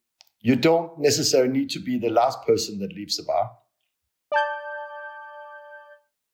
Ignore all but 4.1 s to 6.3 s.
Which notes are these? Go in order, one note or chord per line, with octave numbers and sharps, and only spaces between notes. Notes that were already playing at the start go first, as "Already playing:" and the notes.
D5 A5 G6